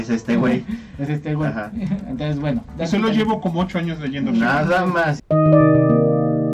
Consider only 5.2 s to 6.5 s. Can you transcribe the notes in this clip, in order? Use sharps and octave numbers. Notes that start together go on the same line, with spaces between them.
D#3 D#5
D#3
D5
C3
C3
A#3